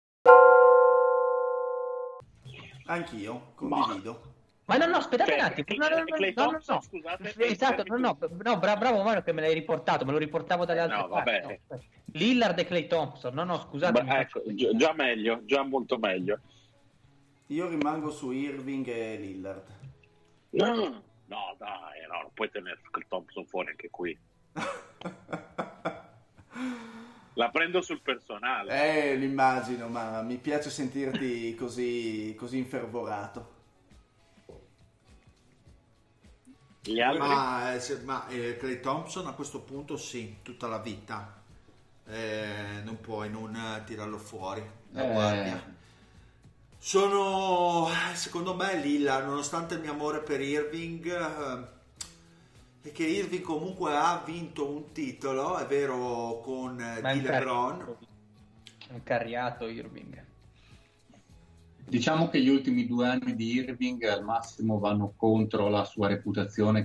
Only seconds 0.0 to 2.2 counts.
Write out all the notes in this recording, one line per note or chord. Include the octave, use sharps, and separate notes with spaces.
B4 C5 F#5 A5 C6 F6